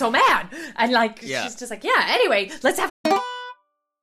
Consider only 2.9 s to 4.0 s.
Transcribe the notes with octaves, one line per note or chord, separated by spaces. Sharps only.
D#4
G4
B4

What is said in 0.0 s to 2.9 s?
so mad," and like Yeah. she's just like, "Yeah, anyway, let's have